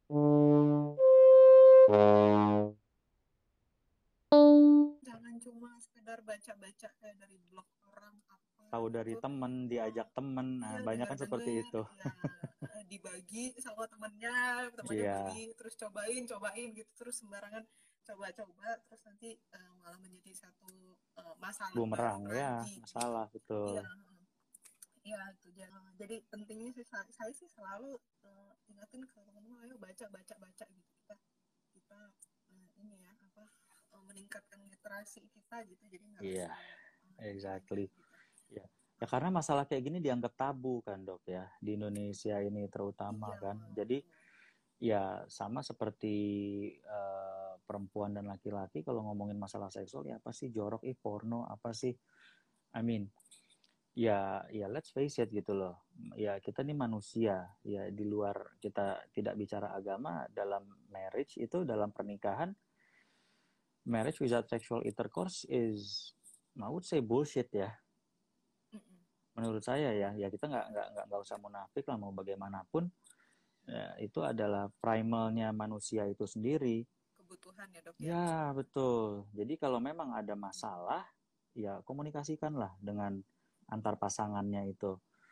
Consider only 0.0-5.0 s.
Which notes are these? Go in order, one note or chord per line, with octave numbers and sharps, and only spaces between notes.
D3
C5
G#2
D4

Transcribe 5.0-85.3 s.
Jangan cuma sekedar baca-baca kayak dari blog orang apa tahu dari gitu. temen diajak temen. Nah, ya, banyak kan seperti itu. Ya, dibagi sama temennya temennya yeah. bagi terus cobain cobain gitu. Terus sembarangan coba-coba terus nanti uh, malah menjadi satu uh, masalah bumerang ya lagi. masalah betul. Ya, ya itu jadi pentingnya sih saya, saya sih selalu uh, ingatin ke teman-teman ayo baca baca baca gitu kita kita uh, ini ya meningkatkan literasi kita gitu jadi nggak iya yeah, exactly. ya yeah. ya karena masalah kayak gini dianggap tabu kan dok ya di Indonesia ini terutama yeah. kan. jadi ya sama seperti uh, perempuan dan laki-laki kalau ngomongin masalah seksual ya apa sih jorok ih porno apa sih? I mean ya ya let's face it gitu loh. Ya kita ini manusia ya di luar kita tidak bicara agama dalam marriage itu dalam pernikahan marriage without sexual intercourse is I would say bullshit ya. Menurut saya ya, ya kita nggak nggak nggak nggak usah munafik lah mau bagaimanapun. Ya, itu adalah primalnya manusia itu sendiri. Kebutuhan ya dok. Ya, ya betul. Jadi kalau memang ada masalah, ya komunikasikanlah dengan antar pasangannya itu